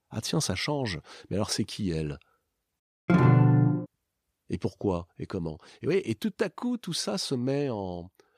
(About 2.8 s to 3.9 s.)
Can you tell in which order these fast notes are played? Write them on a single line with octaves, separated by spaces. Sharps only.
F3 D3 B2 D4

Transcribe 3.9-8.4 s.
Et pourquoi? Et comment? Et oui, et tout à coup, tout ça se met en,